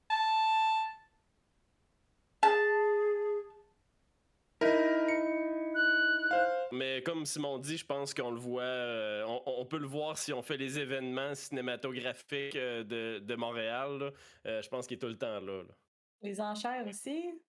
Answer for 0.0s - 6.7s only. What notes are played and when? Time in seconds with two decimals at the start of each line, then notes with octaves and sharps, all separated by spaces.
0.10 A5
2.43 G#4 A5
4.61 D#4 E4 A#4
5.08 C#7
5.75 F#6
6.31 C5 F5